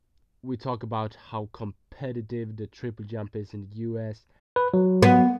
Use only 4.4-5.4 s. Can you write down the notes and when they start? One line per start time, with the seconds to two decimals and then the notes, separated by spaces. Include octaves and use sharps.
4.56 B4
4.74 F#3
5.02 B3